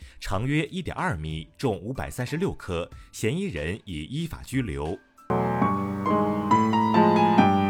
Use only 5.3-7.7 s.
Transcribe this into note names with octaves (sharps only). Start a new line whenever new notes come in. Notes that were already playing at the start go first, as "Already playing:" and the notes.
Already playing: E2 B2 F#3 A3 C6
G2 C#6
D#3 G#3 C6
A2 B5
A#5
F3 G#3 A5
G#5
G2 G5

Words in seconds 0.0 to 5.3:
长约一点二米，重五百三十六克，嫌疑人已依法拘留。